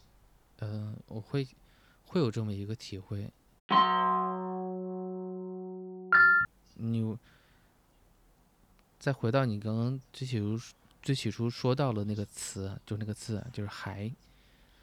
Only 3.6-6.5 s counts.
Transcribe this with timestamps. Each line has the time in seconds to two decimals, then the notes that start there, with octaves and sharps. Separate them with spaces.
3.71 F#3 C6
6.12 F6 A6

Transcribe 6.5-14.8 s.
你再回到你刚刚最起初最起初说到了那个词，就那个字，就是“还”。